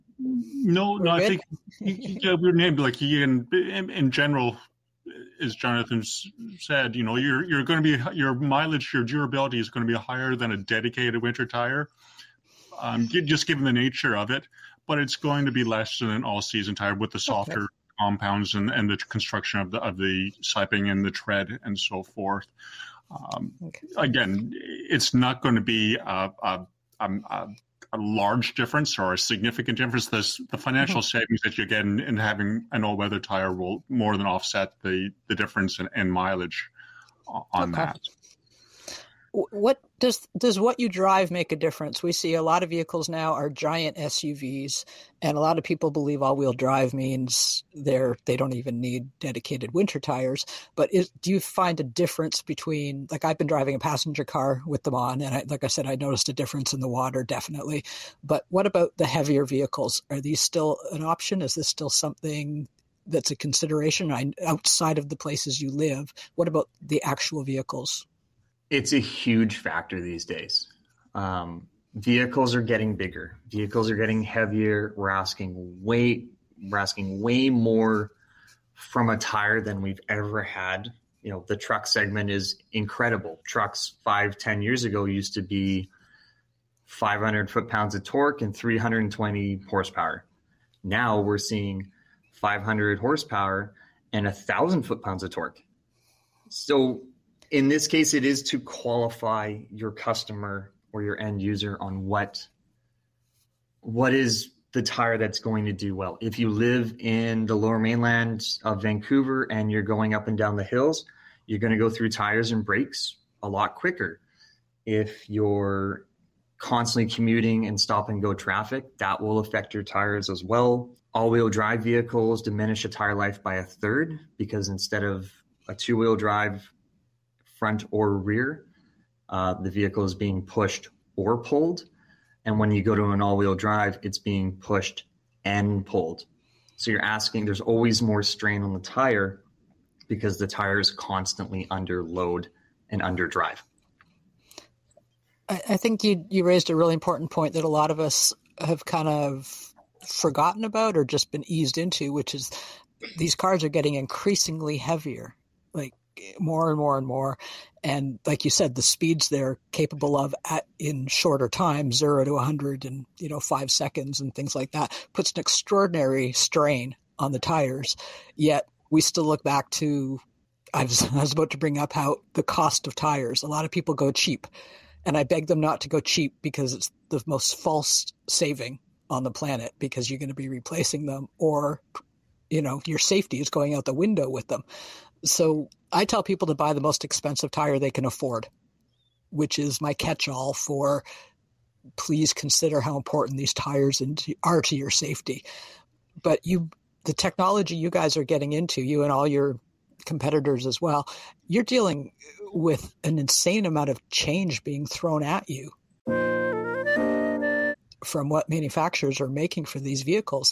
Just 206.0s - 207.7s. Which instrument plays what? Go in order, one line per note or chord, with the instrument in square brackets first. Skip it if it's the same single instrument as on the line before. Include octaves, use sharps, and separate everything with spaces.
[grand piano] A#2 F3 A#3 D#4 [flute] C5
[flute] A4
A#4
C5
D5
[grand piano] A#3 D4 G4 C5 [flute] D#5
[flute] D5